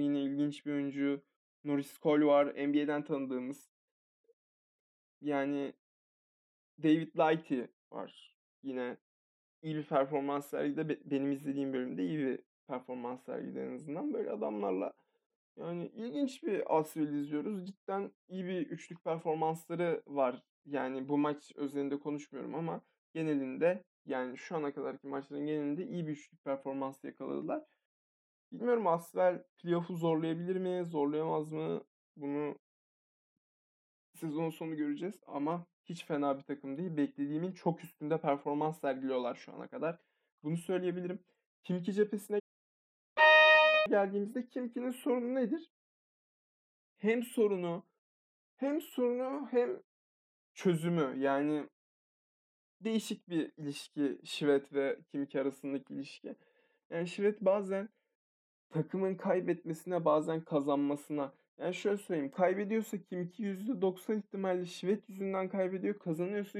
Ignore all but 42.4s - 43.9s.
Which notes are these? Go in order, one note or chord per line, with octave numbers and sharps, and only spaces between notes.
D#5 A#5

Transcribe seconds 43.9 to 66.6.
geldiğimizde Kimki'nin sorunu nedir? Hem sorunu hem sorunu hem çözümü yani değişik bir ilişki Şivet ve Kimki arasındaki ilişki. Yani Şivet bazen takımın kaybetmesine bazen kazanmasına yani şöyle söyleyeyim. Kaybediyorsa Kimki %90 ihtimalle Şivet yüzünden kaybediyor. Kazanıyorsa